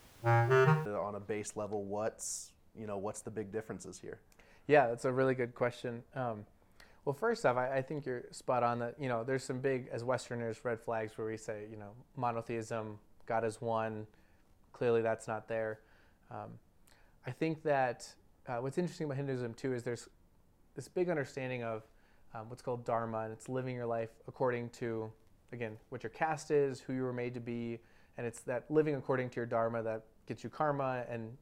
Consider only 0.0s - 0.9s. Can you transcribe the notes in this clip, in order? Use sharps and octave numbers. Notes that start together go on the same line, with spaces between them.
A#2
C3
D#3